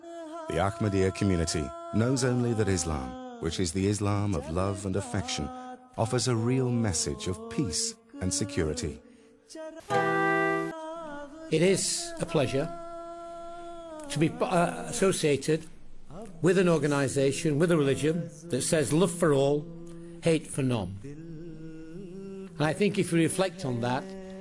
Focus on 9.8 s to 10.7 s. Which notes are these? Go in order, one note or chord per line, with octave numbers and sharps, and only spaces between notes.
E3 B3 G4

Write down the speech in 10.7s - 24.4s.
It is a pleasure to be uh, associated with an organisation, with a religion that says love for all, hate for none. And I think if we reflect on that,